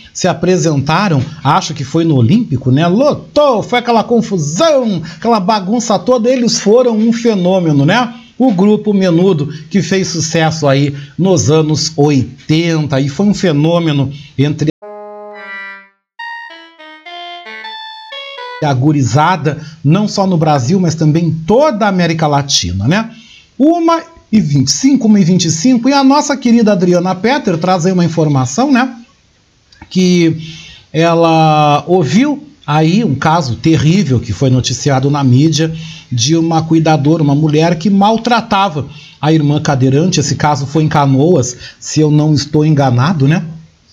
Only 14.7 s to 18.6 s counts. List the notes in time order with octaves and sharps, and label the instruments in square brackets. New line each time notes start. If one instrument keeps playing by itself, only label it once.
[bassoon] G#3
[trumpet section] G3 D5 B5
[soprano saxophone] A#5
E4
D#4
F4
A3
A5
C#5
B4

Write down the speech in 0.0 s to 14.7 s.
Se apresentaram, acho que foi no Olímpico, né? Lotou, foi aquela confusão, aquela bagunça toda. Eles foram um fenômeno, né? O grupo Menudo, que fez sucesso aí nos anos 80 e foi um fenômeno entre